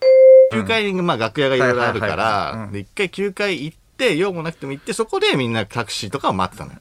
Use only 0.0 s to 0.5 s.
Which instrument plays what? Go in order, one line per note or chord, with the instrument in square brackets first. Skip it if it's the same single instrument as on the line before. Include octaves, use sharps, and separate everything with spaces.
[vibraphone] C5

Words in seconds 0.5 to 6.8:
9階に、まあ、楽屋がいろいろあるかはいはいはいはい。うん、らで、一回9階行って、用もなくても行って、そこでみんなタクシーとかを待ってたのよ。